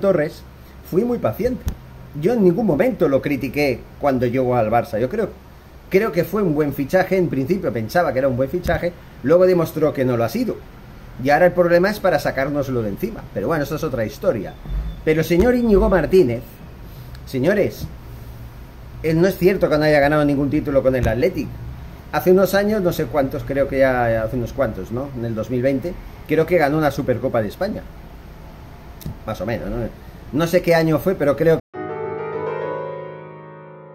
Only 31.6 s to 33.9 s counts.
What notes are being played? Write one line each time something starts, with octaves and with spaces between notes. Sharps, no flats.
G#2 D#3 F#4 G#4
G4 A4
G#2 D#3 G4 A4
G#4 A#4
G#2 D#3 A4 B4
A#4 C5
D#3 B4 C#5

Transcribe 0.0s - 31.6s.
Torres fui muy paciente. Yo en ningún momento lo critiqué cuando llegó al Barça. Yo creo, creo que fue un buen fichaje. En principio pensaba que era un buen fichaje. Luego demostró que no lo ha sido. Y ahora el problema es para sacárnoslo de encima. Pero bueno, eso es otra historia. Pero señor Íñigo Martínez, señores, no es cierto que no haya ganado ningún título con el Athletic. Hace unos años, no sé cuántos, creo que ya hace unos cuantos, ¿no? En el 2020, creo que ganó una Supercopa de España. Más o menos, ¿no? No sé qué año fue, pero creo